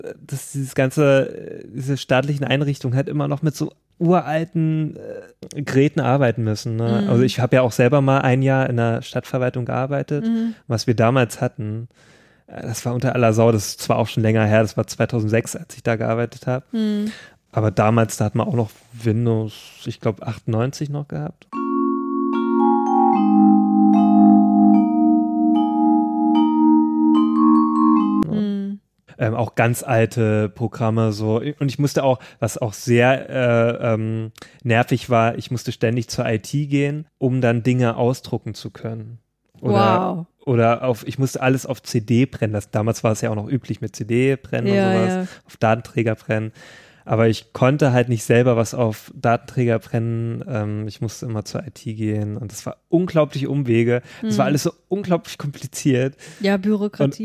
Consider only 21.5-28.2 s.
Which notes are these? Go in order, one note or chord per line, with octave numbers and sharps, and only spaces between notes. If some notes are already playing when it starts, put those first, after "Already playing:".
A#3 C#4 F4 C#6
A#3 C#4 F4 A#5
G#5
G5
G#3 C4 D#4
G#3 C4 D#4 F5
A#3 D#4
A#3 D#4 G#5
A#3 D#4 A#5
A#3 D#4 C6
C#6
C#6
C6
G#3 C4 D#4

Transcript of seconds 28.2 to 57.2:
Ne? Mhm. ähm, auch ganz alte Programme so und ich musste auch, was auch sehr äh, ähm, nervig war, ich musste ständig zur IT gehen, um dann Dinge ausdrucken zu können. Oder, Wow. oder auf, ich musste alles auf CD brennen. Das, damals war es ja auch noch üblich mit CD brennen Ja, und sowas, ja. auf Datenträger brennen. Aber ich konnte halt nicht selber was auf Datenträger brennen. Ähm, ich musste immer zur IT gehen und das war unglaubliche Umwege. Das Mhm. war alles so unglaublich kompliziert Ja, und Bürokratie.